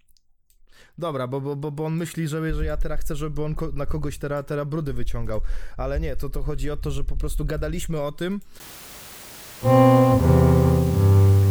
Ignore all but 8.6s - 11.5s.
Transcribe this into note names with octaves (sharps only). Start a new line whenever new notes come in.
B2 C4
E2 C3
G2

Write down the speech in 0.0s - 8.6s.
Dobra, bo, bo, bo, on myśli, że, że ja teraz chcę, żeby on ko- na kogoś teraz tera brudy wyciągał. Ale nie, to, to chodzi o to, że po prostu gadaliśmy o tym,